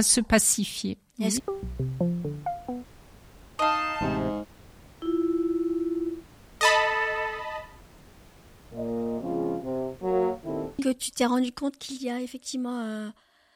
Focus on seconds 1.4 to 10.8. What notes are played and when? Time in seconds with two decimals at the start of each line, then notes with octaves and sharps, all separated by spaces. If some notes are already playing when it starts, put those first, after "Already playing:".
1.48 G4
1.63 B1
1.79 C3
2.01 F3
2.25 D3
2.46 F5
2.68 B3
3.59 D#4 D#5 F5 A5
4.01 A1 G#2 C3
5.02 E4 F4
6.61 A4 D#5 A5 B5
8.73 A#2 A#3 D#5
9.20 C#3 F3 G#3 C4 F4
9.62 C3
10.02 F#3 A#3
10.45 A#2 D#3 C4 E4 G4 A4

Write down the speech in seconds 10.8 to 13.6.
que tu t'es rendu compte qu'il y a effectivement euh,